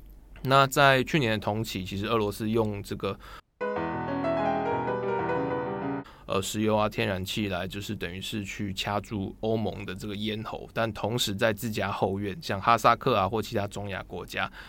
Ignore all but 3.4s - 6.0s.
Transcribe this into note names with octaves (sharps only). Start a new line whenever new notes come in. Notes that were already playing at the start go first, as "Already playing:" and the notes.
G#3 B4
E2
B2
C#4
E2 E5
G#3 G#5
G5
G#3
A#4
B2
G3 B4
G3
A#4
E2
B4
C#3
E2 B4
G3
C#3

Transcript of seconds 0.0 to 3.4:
那在去年的同期，其实俄罗斯用这个。